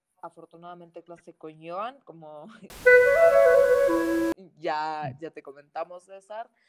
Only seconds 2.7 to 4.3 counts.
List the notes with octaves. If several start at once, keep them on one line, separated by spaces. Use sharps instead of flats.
B4
C#5
E5
C#5
B4
C#5
B4
C#5
E4